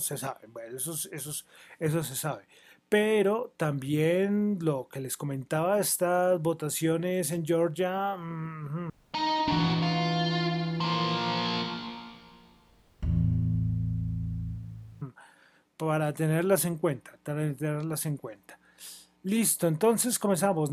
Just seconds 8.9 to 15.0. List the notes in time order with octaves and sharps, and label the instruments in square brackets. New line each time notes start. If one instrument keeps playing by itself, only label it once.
[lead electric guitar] D#4
[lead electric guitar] A#2 F#4 [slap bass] E3 D4
[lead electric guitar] F4
F3 A#3
[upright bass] A1 E2